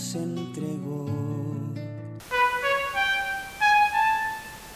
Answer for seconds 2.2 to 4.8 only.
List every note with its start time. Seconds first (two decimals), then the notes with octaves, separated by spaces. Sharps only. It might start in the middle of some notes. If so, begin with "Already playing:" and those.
2.31 B4
2.63 C#5
2.96 G5
3.61 G#5
3.94 A5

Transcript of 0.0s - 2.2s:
se entregó.